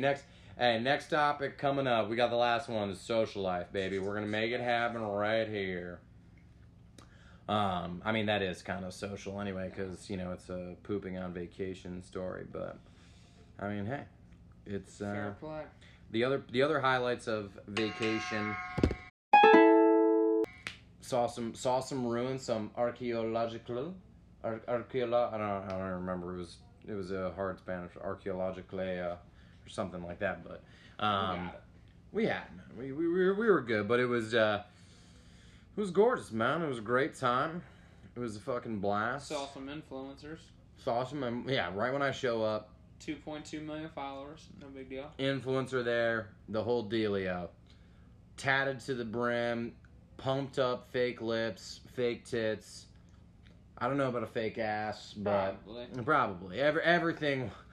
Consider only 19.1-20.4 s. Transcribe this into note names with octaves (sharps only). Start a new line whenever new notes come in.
G#5
A4
E4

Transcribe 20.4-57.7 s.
Saw some saw some ruins, some archaeological, ar- archeolo- I don't I don't remember. It was it was a hard Spanish archaeologically uh, or something like that. But um, we had we, we we were we were good, but it was uh, it was gorgeous, man. It was a great time. It was a fucking blast. Saw some influencers. Saw some, yeah. Right when I show up, 2.2 million followers. No big deal. influencer there, the whole dealio. Tatted to the brim, pumped up fake lips, fake tits. I don't know about a fake ass, but Probably. probably. Every, everything.